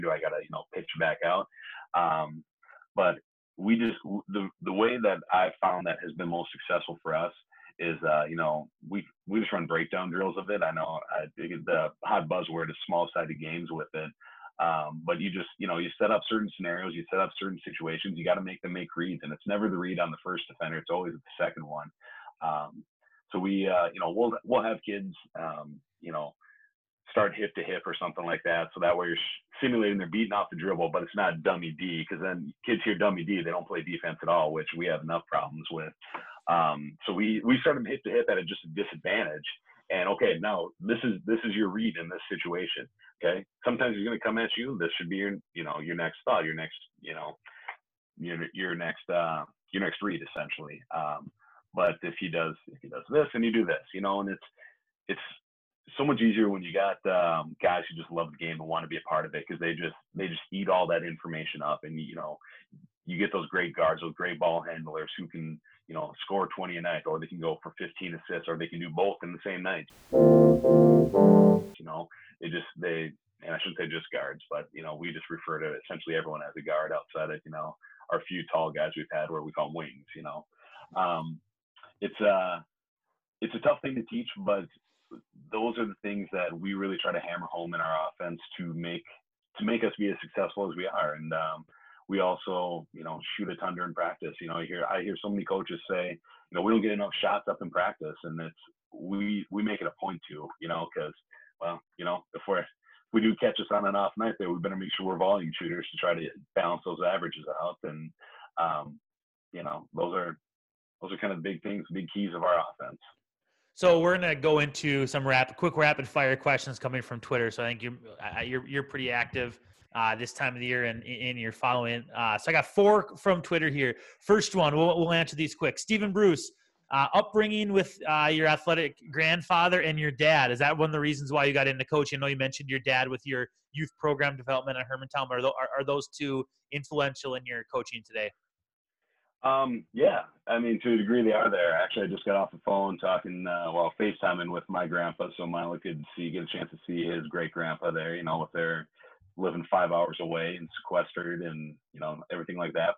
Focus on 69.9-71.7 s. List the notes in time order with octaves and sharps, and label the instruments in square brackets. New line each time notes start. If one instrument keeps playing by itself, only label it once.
[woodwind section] C2 C3 D#3 A#3 F4
C2 C3 D#3 A#3 F4
G2 D3 F3 G#3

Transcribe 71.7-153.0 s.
You know, they just they, and I shouldn't say just guards, but you know, we just refer to essentially everyone as a guard outside of you know our few tall guys we've had where we call them wings. You know, um, it's uh it's a tough thing to teach, but those are the things that we really try to hammer home in our offense to make to make us be as successful as we are. And um, we also, you know, shoot a ton during practice. You know, I hear I hear so many coaches say, you know, we don't get enough shots up in practice, and it's we we make it a point to, you know, because well, you know, if we're we do catch us on an off night there, we better make sure we're volume shooters to try to balance those averages out. And um, you know, those are those are kind of big things, big keys of our offense. So we're gonna go into some rapid, quick, rapid fire questions coming from Twitter. So I think you're you're you're pretty active uh, this time of the year and in your following. Uh, so I got four from Twitter here. First one, we'll we'll answer these quick. Stephen Bruce, uh, upbringing with uh, your athletic grandfather and your dad. Is that one of the reasons why you got into coaching? I know you mentioned your dad with your youth program development at Hermantown. Are, are, are those two influential in your coaching today? Um, yeah, I mean, to a degree, they are there. Actually, I just got off the phone talking, uh, well, FaceTiming with my grandpa, so Milo could see, get a chance to see his great grandpa there. You know, with their living five hours away and sequestered, and you know everything like that.